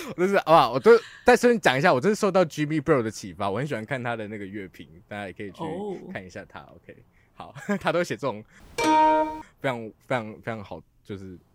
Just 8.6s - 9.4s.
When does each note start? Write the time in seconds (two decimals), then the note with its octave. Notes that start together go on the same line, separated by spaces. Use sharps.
8.78 A#4
8.81 D#5
8.84 D#4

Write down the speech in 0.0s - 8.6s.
我就是啊，我都 再顺便讲一下，我真是受到 Jimmy Bro 的启发，我很喜欢看他的那个乐评，大家也可以去 看一下他。OK，好， 他都写这种